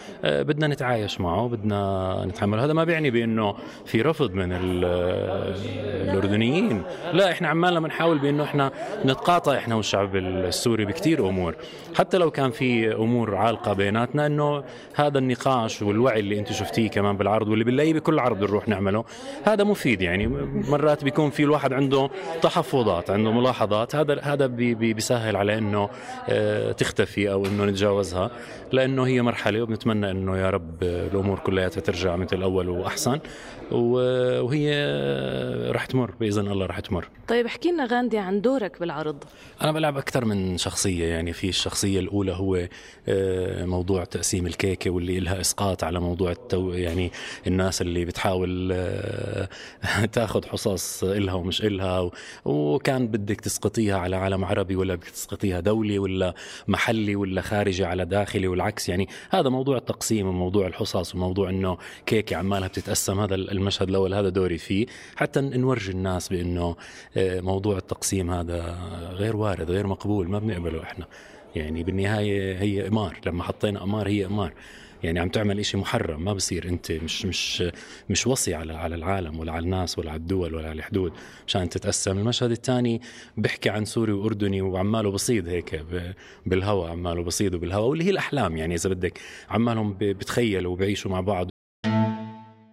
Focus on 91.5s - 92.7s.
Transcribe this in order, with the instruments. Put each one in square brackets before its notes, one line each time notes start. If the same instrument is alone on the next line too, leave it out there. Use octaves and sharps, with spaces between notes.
[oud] A2 A3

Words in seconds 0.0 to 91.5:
آه، بدنا نتعايش معه بدنا نتحمل. هذا ما بيعني بأنه انه في رفض من الأردنيين. لا إحنا عمالنا بنحاول بأنه إحنا نتقاطع إحنا والشعب السوري بكثير أمور. حتى لو كان في أمور عالقة بيناتنا إنه هذا النقاش والوعي اللي أنت شفتيه كمان بالعرض واللي بنلاقيه بكل عرض بنروح نعمله هذا مفيد يعني. مرات بيكون في الواحد عنده تحفظات عنده ملاحظات. هذا هذا بي بي بيسهل على إنه آه، تختفي أو إنه نتجاوزها لأنه هي مرحلة وبنتمنى إنه يا رب الأمور كلها ترجع مثل الأول وأحسن. وهي رح تمر بإذن الله رح تمر. طيب احكي لنا غاندي عن دورك بالعرض. أنا بلعب أكثر من شخصية يعني في الشخصية الأولى هو آه، موضوع تقسيم الكيكة واللي إلها إسقاط على موضوع التو يعني الناس اللي بتحاول آه، تاخذ حصص إلها ومش إلها وكان بدك تسقطيها على عالم عربي ولا بدك تسقطيها دولي ولا محلي ولا خارجي على داخلي والعكس. يعني هذا موضوع التقسيم وموضوع الحصص وموضوع إنه كيكة عمالها بتتقسم هذا المشهد الأول هذا دوري فيه. حتى نورجي الناس بأنه آه، موضوع التقسيم هذا غير وارد غير مقبول ما بنقبله إحنا. يعني بالنهاية هي إمار لما حطينا إمار هي إمار. يعني عم تعمل إشي محرم ما بصير أنت مش مش مش وصي على على العالم ولا على الناس ولا على الدول ولا على الحدود مشان تتقسم المشهد الثاني بيحكي عن سوري وأردني وعماله بصيد هيك بالهواء عماله بصيدوا بالهواء واللي هي الأحلام يعني إذا بدك عمالهم بتخيلوا وبيعيشوا مع بعض.